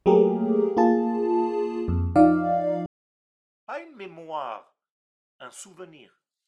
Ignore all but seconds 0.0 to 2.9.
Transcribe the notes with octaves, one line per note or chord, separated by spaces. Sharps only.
F#3 A3 A#3 G4 G#4 A#4
A#3 F4 G#4 A5
F2
F3 D#4 D5 F5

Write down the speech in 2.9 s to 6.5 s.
pas une mémoire, un souvenir.